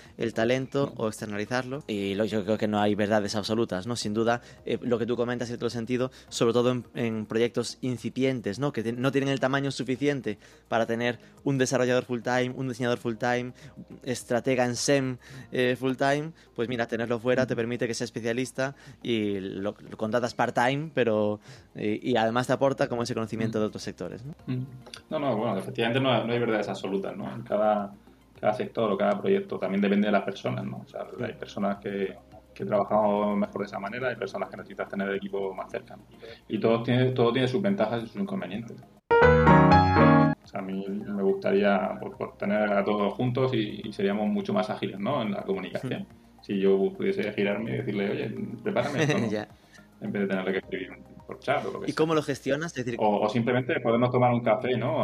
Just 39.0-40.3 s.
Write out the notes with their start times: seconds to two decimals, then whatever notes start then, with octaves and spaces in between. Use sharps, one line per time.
39.11 A#4
39.22 D#2 B4
39.46 D#3 F#3 C#4 A#5
39.71 F#2 G#5
39.96 D#3 A#3 C#4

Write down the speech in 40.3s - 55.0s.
Sea, a mí me gustaría tener a todos juntos y, seríamos mucho más ágiles ¿no? en la comunicación. Si yo pudiese girarme y decirle, oye, prepárame esto, en vez de tenerle que escribir por chat o lo que ¿Y cómo lo gestionas? decir... o, simplemente podemos tomar un café, ¿no?